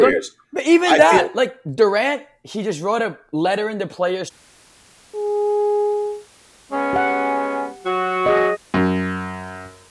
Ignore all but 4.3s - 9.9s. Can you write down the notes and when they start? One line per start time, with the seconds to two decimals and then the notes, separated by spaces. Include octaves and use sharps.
5.15 G#4
6.72 G#3 B3 C#4
6.93 G4 F#5
7.86 F#3 F#4
8.26 G#4 D#5
8.74 F#2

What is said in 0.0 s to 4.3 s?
Warriors. But even I that, feel- like Durant, he just wrote a letter in the Players